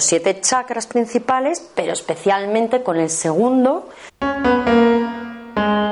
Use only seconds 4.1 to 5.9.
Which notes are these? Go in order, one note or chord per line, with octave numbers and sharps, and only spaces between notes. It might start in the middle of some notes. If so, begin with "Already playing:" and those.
C#4
B3
A#3
G#3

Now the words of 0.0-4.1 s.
siete chakras principales, pero especialmente con el segundo